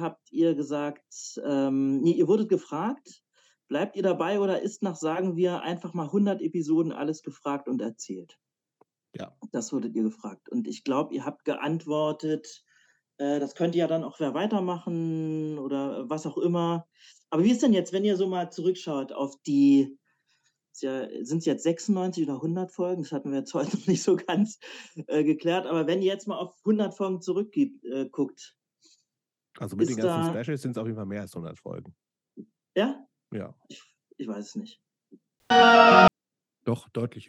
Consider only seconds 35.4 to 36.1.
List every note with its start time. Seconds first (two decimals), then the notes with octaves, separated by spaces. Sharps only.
35.50 A#3 F#5
35.63 F5
35.74 E5
35.86 F#3 D#5 F5